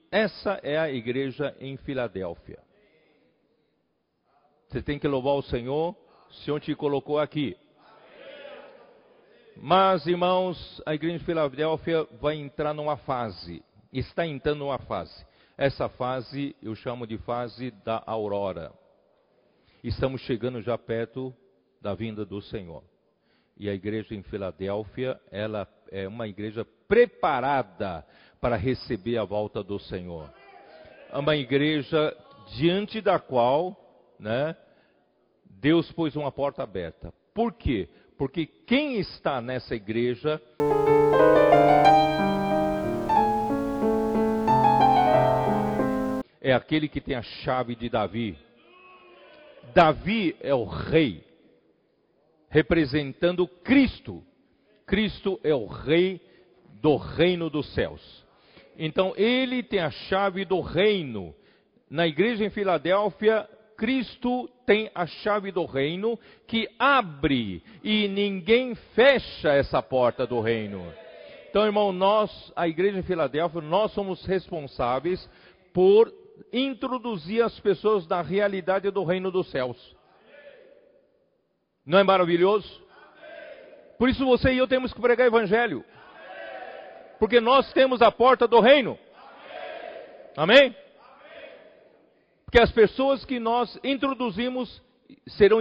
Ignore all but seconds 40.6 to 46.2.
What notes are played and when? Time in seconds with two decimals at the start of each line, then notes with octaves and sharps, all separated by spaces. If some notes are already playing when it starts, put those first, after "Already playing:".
Already playing: D3 A4
40.71 G#4
40.86 D3 A4
41.13 C5
41.19 D#4 B4
41.35 D5
41.52 D3 F5
41.69 F#5
41.85 D#4 G5
42.18 G3
42.51 D#4
42.83 A#2
43.09 A5
43.16 A3 G#5
43.50 C#4
43.82 A3
44.15 A3
44.48 C3 A5
44.64 G#5
44.80 C4 G5
44.96 F#5
45.06 D#5
45.13 C3 E5
45.46 G#3
45.79 C4